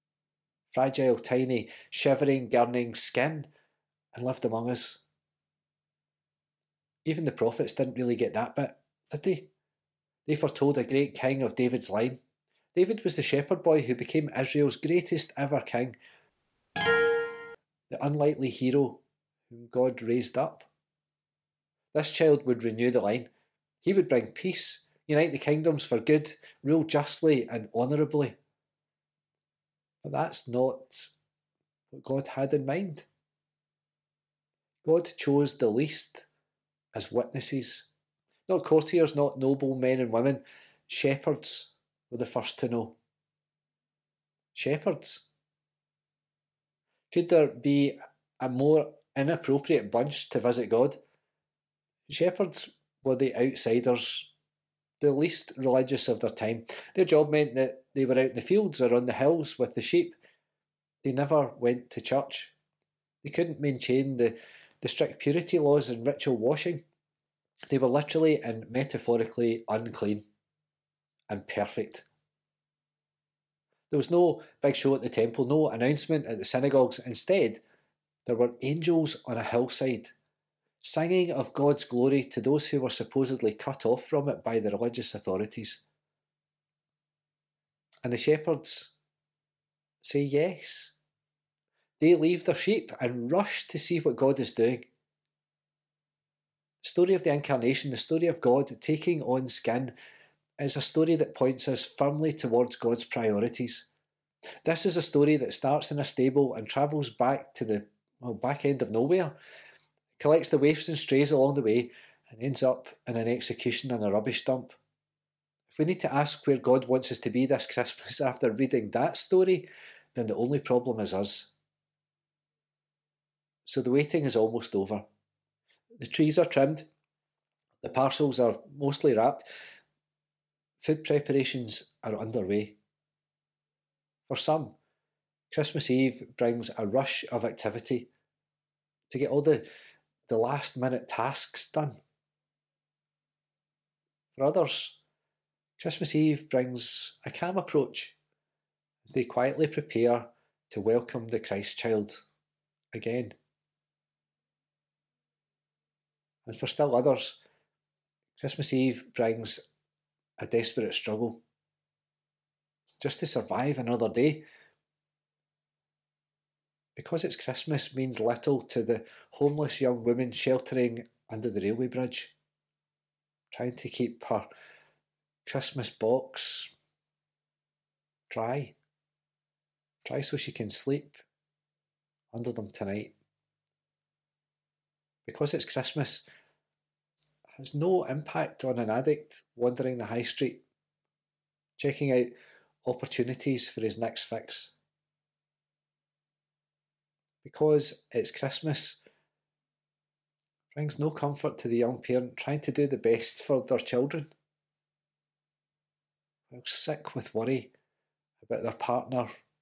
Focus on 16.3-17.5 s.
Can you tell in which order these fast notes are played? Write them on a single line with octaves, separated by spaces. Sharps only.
G#5 C6 A#4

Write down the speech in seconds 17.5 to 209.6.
the unlikely hero whom God raised up. This child would renew the line. He would bring peace, unite the kingdoms for good, rule justly and honourably. But that's not what God had in mind. God chose the least as witnesses. Not courtiers, not noble men and women, shepherds were the first to know. Shepherds. Could there be a more inappropriate bunch to visit God? Shepherds were the outsiders, the least religious of their time. Their job meant that they were out in the fields or on the hills with the sheep. They never went to church. They couldn't maintain the, the strict purity laws and ritual washing. They were literally and metaphorically unclean and perfect. There was no big show at the temple, no announcement at the synagogues. Instead, there were angels on a hillside singing of God's glory to those who were supposedly cut off from it by the religious authorities. And the shepherds say yes. They leave their sheep and rush to see what God is doing. The story of the incarnation, the story of God taking on skin, is a story that points us firmly towards God's priorities. This is a story that starts in a stable and travels back to the well, back end of nowhere collects the waifs and strays along the way, and ends up in an execution on a rubbish dump. If we need to ask where God wants us to be this Christmas after reading that story, then the only problem is us. So the waiting is almost over. The trees are trimmed, the parcels are mostly wrapped, food preparations are underway. For some, Christmas Eve brings a rush of activity to get all the, the last minute tasks done. For others, Christmas Eve brings a calm approach as they quietly prepare to welcome the Christ child again. And for still others, Christmas Eve brings a desperate struggle just to survive another day. Because it's Christmas means little to the homeless young woman sheltering under the railway bridge, trying to keep her Christmas box dry, dry so she can sleep under them tonight. Because it's Christmas has no impact on an addict wandering the high street, checking out opportunities for his next fix. Because it's Christmas brings no comfort to the young parent trying to do the best for their children. While sick with worry about their partner